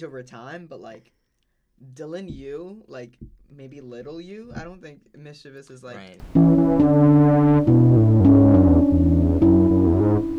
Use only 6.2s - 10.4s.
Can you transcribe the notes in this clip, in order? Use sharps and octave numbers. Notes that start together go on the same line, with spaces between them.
E3 C#4
E3
D3 D4
B2 E4
A2
F#2
G#2 C#4
F#2 D4
E2
E2
F#2 E4
F#2
E2
F#2
G#2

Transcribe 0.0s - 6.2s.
over time, but like Dylan you, like maybe little you, I don't think mischievous is like, right,